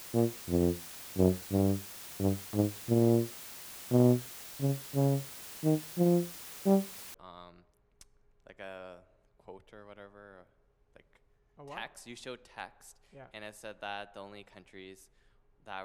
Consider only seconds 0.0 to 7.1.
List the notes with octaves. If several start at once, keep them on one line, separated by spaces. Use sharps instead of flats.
A#2
F2
F#2
G2
G2
G#2
A#2
B2
C#3
C#3
D#3
F3
G3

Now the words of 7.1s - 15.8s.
um, like a quote or whatever, like A what? text. You showed text, Yeah. and it said that the only countries that